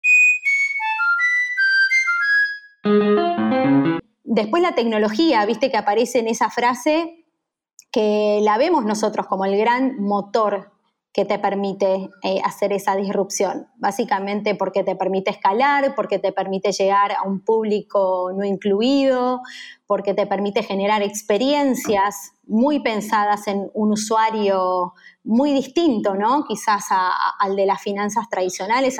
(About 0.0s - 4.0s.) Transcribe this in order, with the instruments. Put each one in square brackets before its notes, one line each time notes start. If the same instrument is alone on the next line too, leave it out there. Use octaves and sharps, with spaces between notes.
[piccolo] D#7
C#7
A5
F6
B6
G6
C7
F6
G#6
[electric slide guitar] G#3
G#3
F4
A2
C4
C#3
E3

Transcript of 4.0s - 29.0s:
después la tecnología, viste que aparece en esa frase, que la vemos nosotros como el gran motor que te permite eh, hacer esa disrupción. Básicamente porque te permite escalar, porque te permite llegar a un público no incluido, porque te permite generar experiencias muy pensadas en un usuario muy distinto, ¿no? Quizás al de las finanzas tradicionales.